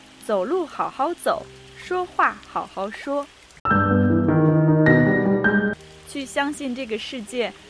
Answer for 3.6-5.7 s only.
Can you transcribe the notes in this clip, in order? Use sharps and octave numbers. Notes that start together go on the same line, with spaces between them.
E6
G2 G6
B3
E3
D#3
D#3
D#4
B2 A#6
G3
G3
G#3 G6